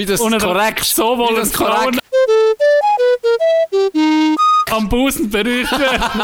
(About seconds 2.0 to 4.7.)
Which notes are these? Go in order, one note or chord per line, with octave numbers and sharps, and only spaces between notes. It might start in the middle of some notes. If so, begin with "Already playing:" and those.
C5
A4
D5
G#5
B4
A#4
E5
G4
D#4
D#6